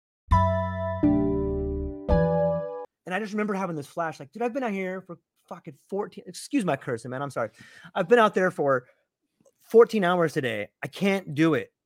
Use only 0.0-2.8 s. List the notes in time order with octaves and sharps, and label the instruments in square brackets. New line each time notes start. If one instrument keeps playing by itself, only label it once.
[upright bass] F#2 [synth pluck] E5 B5 A6
[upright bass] D1 C3 [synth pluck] D4 G4
[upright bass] F2 E3 [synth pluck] B4 D5 G#5